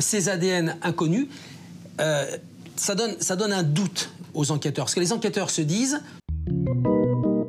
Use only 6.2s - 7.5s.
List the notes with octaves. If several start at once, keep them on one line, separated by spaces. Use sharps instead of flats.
D#2
C#3 F3
B2 C5
G3 A#3 D#4 B4
B2
G3 A#3 D#4